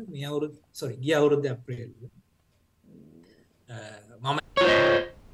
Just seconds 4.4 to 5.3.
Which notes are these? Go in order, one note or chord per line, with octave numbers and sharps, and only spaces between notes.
F4 C5 C#5 D#5